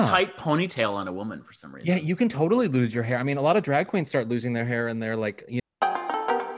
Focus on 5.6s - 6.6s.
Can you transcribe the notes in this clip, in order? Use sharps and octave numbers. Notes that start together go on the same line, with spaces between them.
F#3 G#4 G5
F4
D#4 A4
B3 G4 A#4
G3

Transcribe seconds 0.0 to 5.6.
a tight ponytail on a woman for some reason. Yeah, you can totally lose your hair. I mean, a lot of drag queens start losing their hair and they're like, you